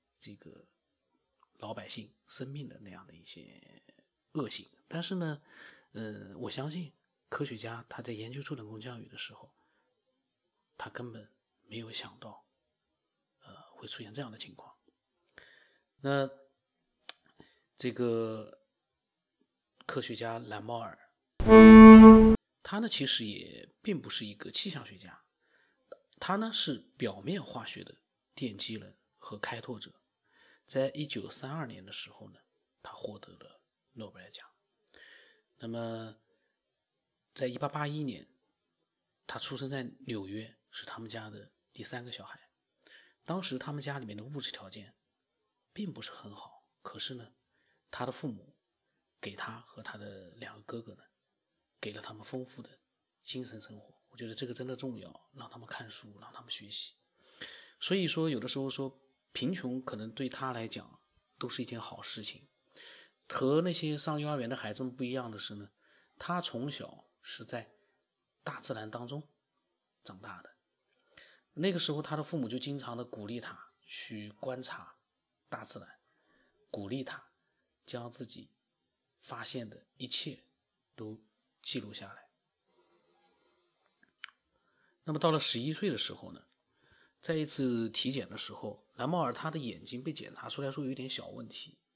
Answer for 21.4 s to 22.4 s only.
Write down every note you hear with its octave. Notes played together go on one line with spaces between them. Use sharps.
A3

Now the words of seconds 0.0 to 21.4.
这个老百姓生命的那样的一些。恶性，但是呢，呃，我相信科学家他在研究出人工降雨的时候，他根本没有想到，呃，会出现这样的情况。那这个科学家蓝猫尔，